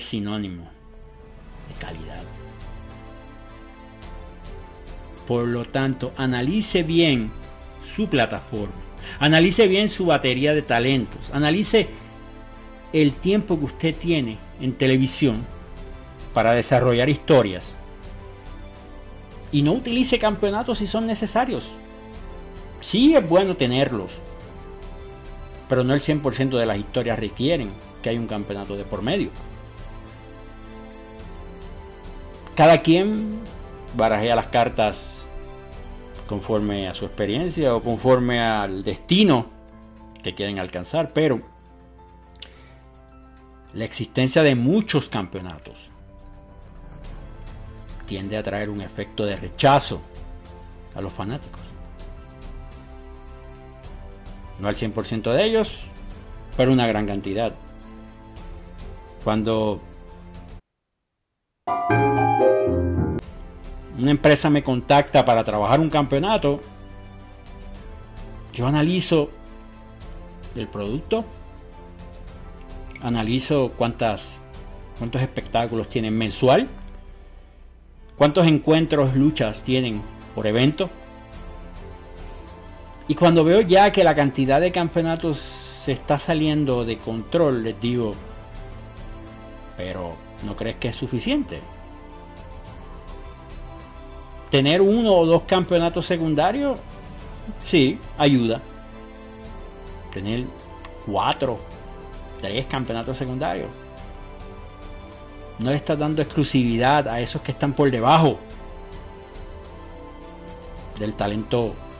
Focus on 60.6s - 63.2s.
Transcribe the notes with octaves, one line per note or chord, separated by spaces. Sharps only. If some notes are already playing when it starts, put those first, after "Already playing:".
F5 B5 D6
A#1 C#4 G#4 G#5 G6 D7
G5 G#5
F4 G4 C5 D#5
F2
D#2 F3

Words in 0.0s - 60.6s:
sinónimo de calidad. Por lo tanto, analice bien su plataforma. Analice bien su batería de talentos. Analice el tiempo que usted tiene en televisión para desarrollar historias y no utilice campeonatos si son necesarios. Sí es bueno tenerlos, pero no el 100% de las historias requieren que haya un campeonato de por medio. Cada quien barajea las cartas conforme a su experiencia o conforme al destino que quieren alcanzar, pero la existencia de muchos campeonatos tiende a traer un efecto de rechazo a los fanáticos. No al 100% de ellos, pero una gran cantidad. Cuando